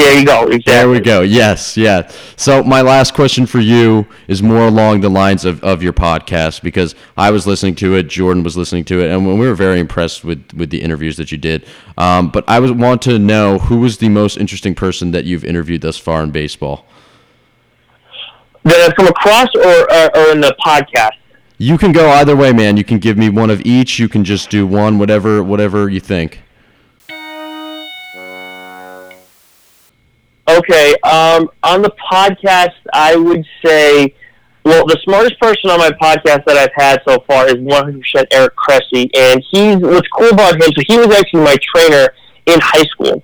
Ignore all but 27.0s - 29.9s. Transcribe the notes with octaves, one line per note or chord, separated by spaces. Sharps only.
D#4 F#5
F#2